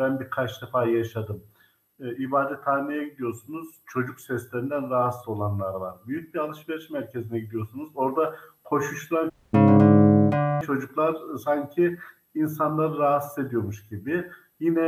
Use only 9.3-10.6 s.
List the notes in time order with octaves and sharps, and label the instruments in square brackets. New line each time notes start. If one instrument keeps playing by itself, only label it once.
[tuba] G#2 [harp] C#3
[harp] D3
D3
D3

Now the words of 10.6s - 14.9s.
çocuklar sanki insanları rahatsız ediyormuş gibi. Yine